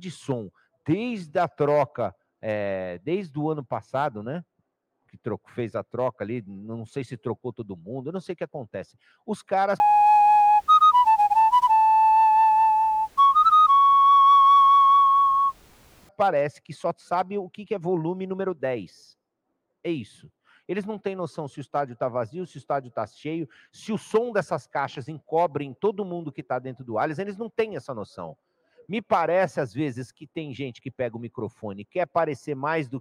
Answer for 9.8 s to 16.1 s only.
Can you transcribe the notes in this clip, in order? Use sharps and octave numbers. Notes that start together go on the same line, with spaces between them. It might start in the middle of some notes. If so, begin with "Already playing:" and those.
Already playing: G#5
D#6
D#6
B5
A5
G#5
G#5
A5
B5
B5
A5
C#6
D#6
E6
D#6
C#6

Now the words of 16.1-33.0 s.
parece que só sabem o que, que é volume número 10. É isso. Eles não têm noção se o estádio está vazio, se o estádio está cheio, se o som dessas caixas encobrem todo mundo que está dentro do Allianz, eles não têm essa noção. Me parece, às vezes, que tem gente que pega o microfone e quer parecer mais do